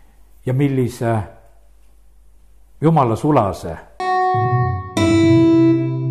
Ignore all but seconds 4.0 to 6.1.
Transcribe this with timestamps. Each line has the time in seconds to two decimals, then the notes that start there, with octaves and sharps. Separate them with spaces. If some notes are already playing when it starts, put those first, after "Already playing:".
Already playing: F#4
4.34 A2
4.45 B2
4.62 F#2
4.96 G2 E4
5.03 F#2
5.11 G2
5.23 B2
5.37 C3